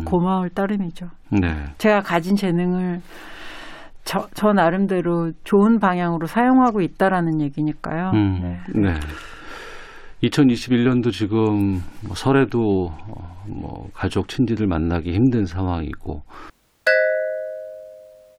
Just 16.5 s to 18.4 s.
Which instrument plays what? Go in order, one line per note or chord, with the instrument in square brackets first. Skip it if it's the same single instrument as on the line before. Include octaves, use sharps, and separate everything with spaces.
[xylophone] C5 D#5 F#6 G#6 B6 E7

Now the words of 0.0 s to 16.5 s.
고마울 따름이죠. 네. 제가 가진 재능을 저, 저 나름대로 좋은 방향으로 사용하고 있다라는 얘기니까요. 음, 네. 네. 2021년도 지금 뭐 설에도 어, 뭐 가족 친지들 만나기 힘든 상황이고